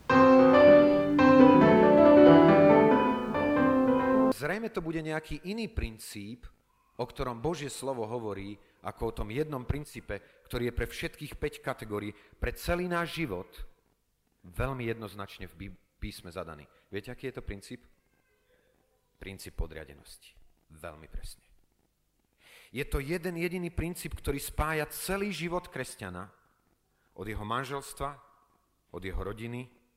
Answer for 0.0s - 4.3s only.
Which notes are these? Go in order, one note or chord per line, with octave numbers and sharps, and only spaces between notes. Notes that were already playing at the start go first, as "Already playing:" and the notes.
B2 C4 C5
B2
D4 D5
G3
D3
C4 C5
D3
B3 B4
F#3
A3 A4
A3 D4
E4
D4
D3 F#4
E3 E4
D3
G3 G4
B2 A3 A4
B3 B4
A3
A3
D4 D5
D5
B2 C4 C5
B2 B4
C4 C5
A3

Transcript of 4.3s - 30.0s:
zrejme to bude nejaký iný princíp, o ktorom Božie slovo hovorí ako o tom jednom princípe, ktorý je pre všetkých 5 kategórií, pre celý náš život veľmi jednoznačne v písme zadaný. Viete, aký je to princíp? Princíp podriadenosti. Veľmi presne. Je to jeden jediný princíp, ktorý spája celý život kresťana od jeho manželstva, od jeho rodiny,